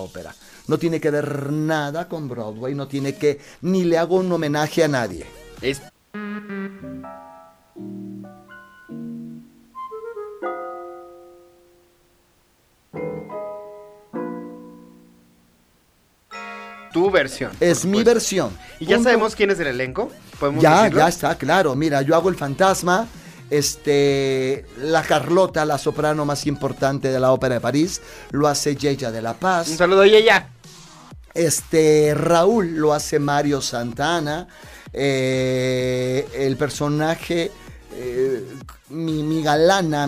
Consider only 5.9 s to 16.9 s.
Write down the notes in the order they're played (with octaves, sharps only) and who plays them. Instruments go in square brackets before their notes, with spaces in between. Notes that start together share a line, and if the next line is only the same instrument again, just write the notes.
[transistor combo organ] G#3
G3
[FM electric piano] F2 D#3 C4 D5
E5 F#5 G#5 A#5 D6 E6
A#2 G3 D#4 F4
D5 F#5
C6 F6 F#6
D#3 A#3 C#4 E4
[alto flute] C6
A4
A#4
G#4
[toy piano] F4 C5 F5 F#5 D#6
[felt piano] E1 D#2 A4 B4 C7
G#4 D#5 B5
[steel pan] F3 A#3 B3 D4 F4 B4
[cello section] G#3 C#5 F5 [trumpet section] G#4 A#4 [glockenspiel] E6 B6 D#7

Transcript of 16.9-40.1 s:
tu versión. Es mi versión. ¿Y ya sabemos quién es el elenco? ¿Podemos Ya, decirlo? ya está, claro. Mira, yo hago el fantasma. Este, la Carlota, la soprano más importante de la ópera de París, lo hace Yeya de la Paz. Un saludo y ella. Este, Raúl lo hace Mario Santana. Eh, el personaje, eh, mi, mi galana,